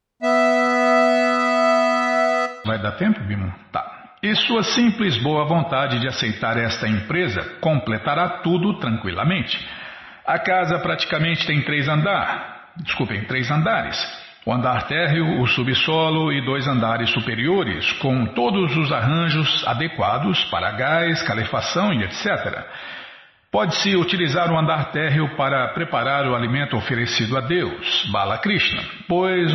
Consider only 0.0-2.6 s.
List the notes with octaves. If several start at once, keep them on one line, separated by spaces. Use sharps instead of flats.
B3 E5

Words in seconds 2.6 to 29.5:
Vai dar tempo, Bimo? Tá. E sua simples boa vontade de aceitar esta empresa completará tudo tranquilamente. A casa praticamente tem três andares, desculpem, três andares. O andar térreo, o subsolo e dois andares superiores, com todos os arranjos adequados para gás, calefação e etc. Pode-se utilizar o andar térreo para preparar o alimento oferecido a Deus, Bala Krishna, pois